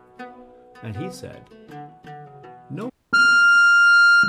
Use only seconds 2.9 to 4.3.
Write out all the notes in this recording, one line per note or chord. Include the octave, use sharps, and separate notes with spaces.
F6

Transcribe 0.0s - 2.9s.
And he said, No